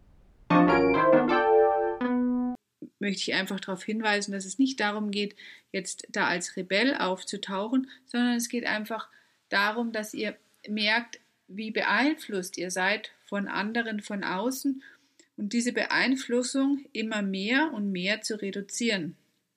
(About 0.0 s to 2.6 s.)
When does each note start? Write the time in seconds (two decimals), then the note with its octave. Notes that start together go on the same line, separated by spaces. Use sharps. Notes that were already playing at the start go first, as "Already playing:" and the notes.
0.50 F3 C4 D4 D#5 A5 C#6
0.67 A1 F#3 C#4 F4 A#4 D7
0.94 D#3 E4 C5
1.12 D#3 B3 D4
1.28 F4 A4 D5 G5
2.01 B3